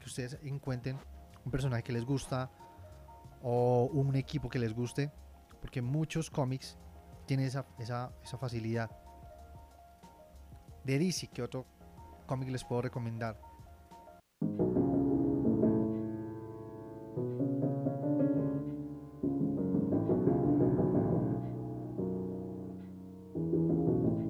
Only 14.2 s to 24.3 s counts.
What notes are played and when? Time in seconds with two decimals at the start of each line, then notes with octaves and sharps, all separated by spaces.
14.42 G#2
14.59 B1 B2
14.76 C#2 C#3
14.93 C#2 C#3
15.10 E2 E3
15.45 A2 A3
15.62 A2 A3
17.16 B2 B3
17.39 C#3 C#4
17.62 C#3 C#4
17.86 C#3 C#4
18.02 D3 D4
18.19 C#3 C#4
18.37 D2 D3
19.23 C#2 C#3
19.41 G#2
19.57 F#2
19.74 G#2
19.92 A1 A2
20.09 B1 B2
20.26 C#2 C#3
20.43 D2 D3
20.60 B1 B2
20.78 B1 B2
20.94 A1 A2
21.12 B1 B2
21.98 F#2 F#3
23.35 E2 E3
23.53 E2 E3
23.69 C#2 C#3
23.87 B1 B2
24.04 A1 A2